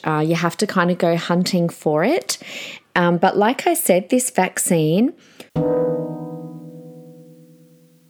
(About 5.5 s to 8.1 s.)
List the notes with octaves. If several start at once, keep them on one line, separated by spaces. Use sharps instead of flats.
D#3 E3 B3 D4 D#4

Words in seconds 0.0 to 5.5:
Uh, you have to kind of go hunting for it. Um, but like I said, this vaccine